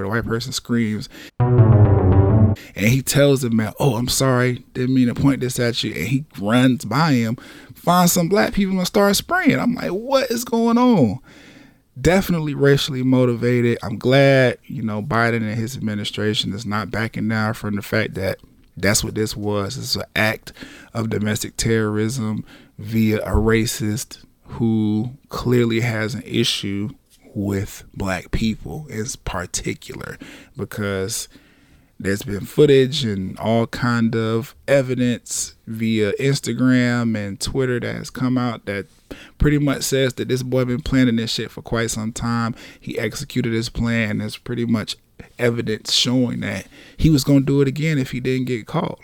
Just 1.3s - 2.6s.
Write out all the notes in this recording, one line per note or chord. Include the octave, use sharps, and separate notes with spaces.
B2
A2
G#2
G2
F#2
G2
A2